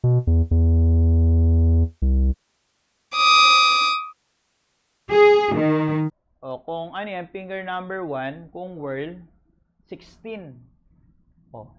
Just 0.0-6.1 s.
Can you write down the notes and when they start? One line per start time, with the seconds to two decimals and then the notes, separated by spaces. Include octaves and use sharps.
0.04 B2
0.27 E2
0.51 E2
2.02 C2
3.15 D6 D#6
5.10 G#4
5.55 D#3